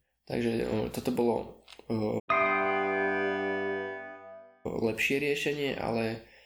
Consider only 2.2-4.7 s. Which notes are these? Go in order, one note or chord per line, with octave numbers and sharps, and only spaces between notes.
G2 B3 E5 G5 C6 D#6